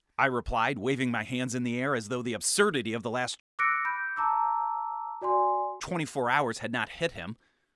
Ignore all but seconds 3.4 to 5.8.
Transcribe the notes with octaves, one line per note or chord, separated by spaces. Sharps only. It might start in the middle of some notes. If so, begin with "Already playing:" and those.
D6 E6 F#6 A#6 C#7 D7
B5 G6
A5 A#5 D6 E6
F#4 D5 G#5 C6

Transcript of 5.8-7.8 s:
24 hours had not hit him.